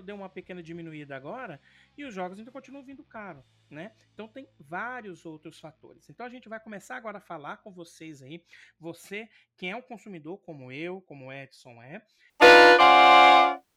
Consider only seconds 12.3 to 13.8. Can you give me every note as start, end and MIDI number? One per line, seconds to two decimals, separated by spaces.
12.41 12.73 62
12.41 12.73 63
12.41 12.73 65
12.41 12.73 71
12.78 13.51 61
12.78 13.51 65
12.78 13.51 72
12.78 13.51 74
12.78 13.51 78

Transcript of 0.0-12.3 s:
deu uma pequena diminuída agora e os jogos ainda continuam vindo caro, né? Então tem vários outros fatores. Então a gente vai começar agora a falar com vocês aí, você que é um consumidor como eu, como o Edson é,